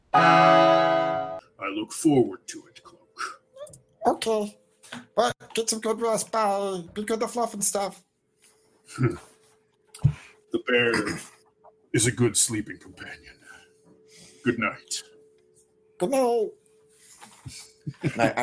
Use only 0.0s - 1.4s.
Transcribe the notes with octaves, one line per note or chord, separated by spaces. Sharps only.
C#3 E3 E4 C#5 F#5 G#5 D#6